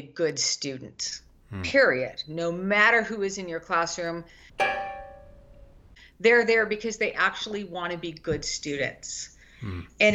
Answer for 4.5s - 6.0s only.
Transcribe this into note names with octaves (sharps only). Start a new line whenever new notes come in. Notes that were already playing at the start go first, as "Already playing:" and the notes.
C#5 D5 G5